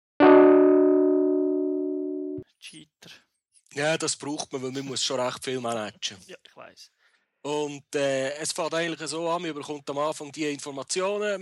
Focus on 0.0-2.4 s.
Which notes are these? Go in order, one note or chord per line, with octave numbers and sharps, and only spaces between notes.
D4 F#4 D#5